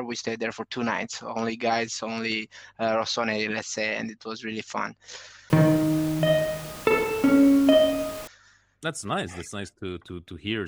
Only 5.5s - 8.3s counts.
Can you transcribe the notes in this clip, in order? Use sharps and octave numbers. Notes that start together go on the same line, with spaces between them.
D#3
D#5
A4
C#4
D#5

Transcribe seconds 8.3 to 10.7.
That's nice. That's nice to to to hear.